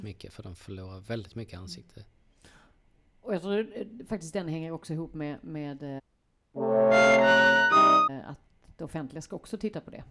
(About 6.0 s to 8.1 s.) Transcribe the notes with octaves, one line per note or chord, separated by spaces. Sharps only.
C3 A3 C#5
F5 C7
A#5 F#6
C3 G3 D#4 D#6